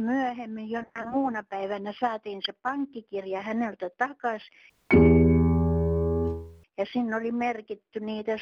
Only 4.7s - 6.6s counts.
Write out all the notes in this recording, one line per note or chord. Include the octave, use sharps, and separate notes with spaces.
E2 G4 C#7